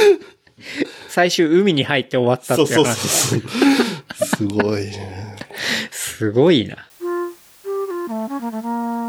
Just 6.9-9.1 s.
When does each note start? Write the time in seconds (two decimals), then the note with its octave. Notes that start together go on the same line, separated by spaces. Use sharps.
7.01 F4
7.64 G4
7.86 G4
7.90 F4
8.08 A#3
8.11 A3
8.28 C#4
8.40 A#3
8.51 A3
8.62 A#3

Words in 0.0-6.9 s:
最終海に入って終わったってそうそう話。そう。すごいね。すごいな。